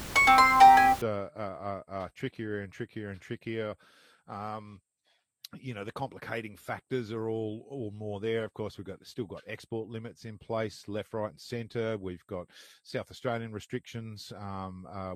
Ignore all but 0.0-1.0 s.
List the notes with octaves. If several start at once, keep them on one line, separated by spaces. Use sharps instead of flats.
C#6
C4
C6
G4 A#5
G#5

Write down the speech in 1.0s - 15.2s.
are, are, are, trickier and trickier and trickier. Um, you know the complicating factors are all all more there. Of course, we've got still got export limits in place, left, right, and centre. We've got South Australian restrictions um, uh,